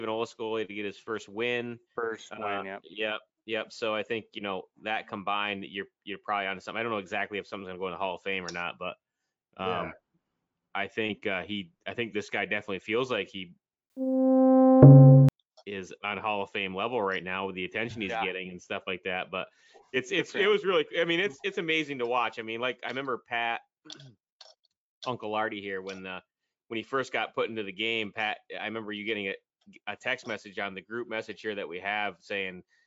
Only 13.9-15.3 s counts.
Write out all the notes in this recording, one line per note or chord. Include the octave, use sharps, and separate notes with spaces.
C4
C#3